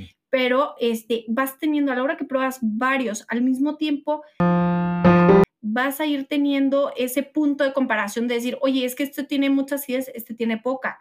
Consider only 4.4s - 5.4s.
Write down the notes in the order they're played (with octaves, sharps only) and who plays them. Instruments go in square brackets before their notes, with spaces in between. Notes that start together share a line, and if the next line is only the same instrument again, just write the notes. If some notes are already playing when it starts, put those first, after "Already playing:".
Already playing: [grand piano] F3
F3
G3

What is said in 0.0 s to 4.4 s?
pero este vas teniendo a la hora que pruebas varios al mismo tiempo